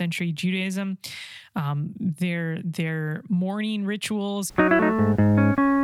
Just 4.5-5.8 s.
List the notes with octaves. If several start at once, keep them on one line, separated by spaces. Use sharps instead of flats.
F#3 D#4
E4
A3 D#4
G#2
G#2
C#4
C#4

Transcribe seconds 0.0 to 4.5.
century Judaism. Um, their their mourning rituals,